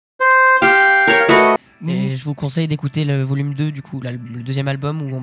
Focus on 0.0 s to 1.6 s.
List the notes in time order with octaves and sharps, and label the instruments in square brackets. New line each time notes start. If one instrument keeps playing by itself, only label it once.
[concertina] C5
[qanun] G4 C5 [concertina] F5 G5
[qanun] A#4 C#5
[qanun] A3 F#4 B4 [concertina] D#5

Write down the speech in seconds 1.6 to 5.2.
Et je vous conseille d'écouter le volume 2 du coup, le deuxième album où en